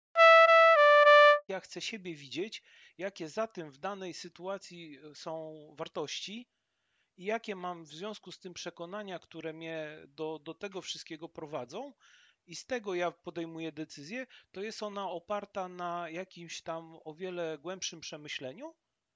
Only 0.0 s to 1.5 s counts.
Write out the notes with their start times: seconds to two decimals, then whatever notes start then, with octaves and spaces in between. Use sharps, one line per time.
0.18 E5
0.47 E5
0.76 D5
1.05 D5